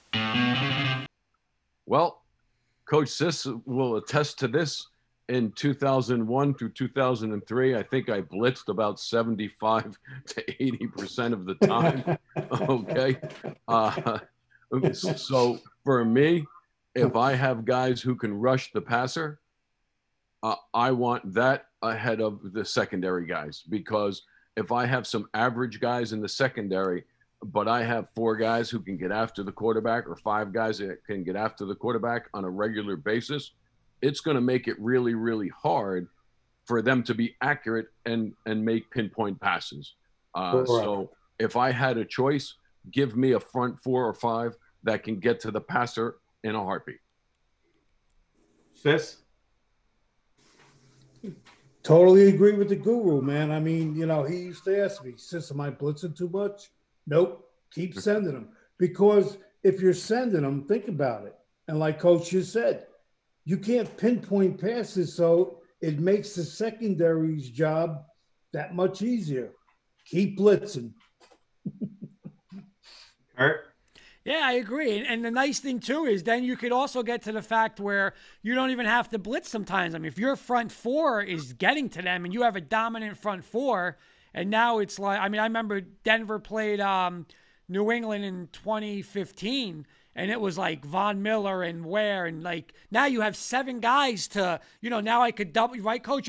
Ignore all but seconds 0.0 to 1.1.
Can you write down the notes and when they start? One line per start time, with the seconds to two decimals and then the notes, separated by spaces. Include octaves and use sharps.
0.14 A2
0.35 B2
0.55 C3
0.62 C#3
0.70 C3
0.78 C#3
0.84 C3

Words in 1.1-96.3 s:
Well, Coach Sis will attest to this. In 2001 through 2003, I think I blitzed about 75 to 80 percent of the time. okay, uh, so for me, if I have guys who can rush the passer, uh, I want that ahead of the secondary guys because if I have some average guys in the secondary, but I have four guys who can get after the quarterback or five guys that can get after the quarterback on a regular basis, it's going to make it really, really hard for them to be accurate and and make pinpoint passes. Uh, so if I had a choice, give me a front four or five that can get to the passer in a heartbeat. Sis? Totally agree with the guru, man. I mean, you know, he used to ask me, "Sis, am I blitzing too much?" Nope. Keep mm-hmm. sending them because if you're sending them, think about it. And like Coach just said, you can't pinpoint passes, so it makes the secondary's job that much easier. Keep blitzing. Kurt? Yeah, I agree. And the nice thing too is then you could also get to the fact where you don't even have to blitz sometimes. I mean, if your front four is getting to them and you have a dominant front four, and now it's like I mean, I remember Denver played um, New England in 2015 and it was like Von Miller and Ware and like now you have seven guys to you know now I could double right coach?